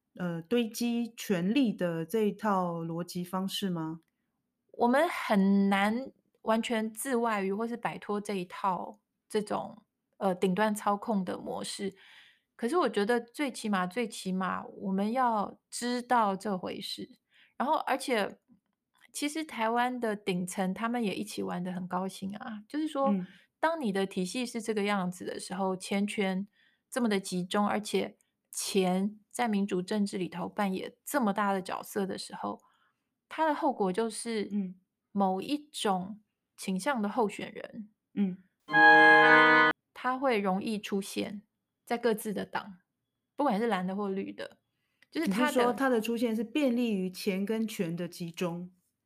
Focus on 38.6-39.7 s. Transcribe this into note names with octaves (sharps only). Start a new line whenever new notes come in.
D#3 G#5 C6
B3